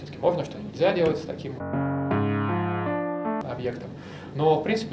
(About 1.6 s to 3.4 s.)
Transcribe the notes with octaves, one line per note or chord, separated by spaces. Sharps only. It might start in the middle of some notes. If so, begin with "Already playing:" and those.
Already playing: F#1
C#3
G#2
F3
D4
A3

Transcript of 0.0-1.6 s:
все-таки можно, что нельзя делать с таким